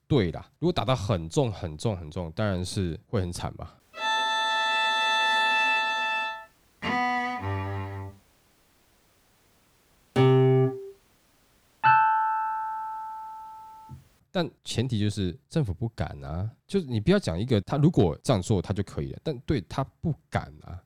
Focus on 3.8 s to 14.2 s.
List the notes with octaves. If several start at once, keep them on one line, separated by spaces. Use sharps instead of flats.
E5 A5
B3
G2
C3
A5 E6 F#6 G6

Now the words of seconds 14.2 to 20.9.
但前提就是政府不敢啊，就是你不要讲一个他如果这样做他就可以了，但对他不敢啊。